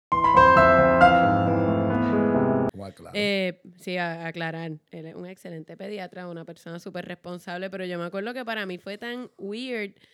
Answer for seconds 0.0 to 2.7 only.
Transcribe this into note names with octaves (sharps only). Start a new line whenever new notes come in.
E3 C6
B5
F2 C5 C6
F2 E5 E6
F2
E3 F5 F6
G#2
E3
A3
B3
G#3
C3